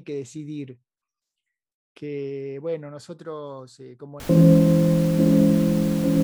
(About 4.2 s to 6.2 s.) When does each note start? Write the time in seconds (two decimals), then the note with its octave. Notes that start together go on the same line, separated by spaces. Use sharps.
4.29 E3 G#3 C#4 E4 C5
5.16 E3 G#3 C#4 E4 C5
6.04 E3 G#3 C#4 E4 C5